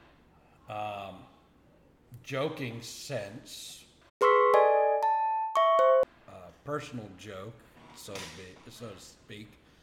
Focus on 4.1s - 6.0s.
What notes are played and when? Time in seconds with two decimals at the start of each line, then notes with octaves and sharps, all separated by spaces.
4.21 G#4 B4 C6 C#6 E6 B6
4.54 A4 D5 D#5 G#5
5.03 A5
5.56 E5 C#6
5.79 C5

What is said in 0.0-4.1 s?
um, joking sense,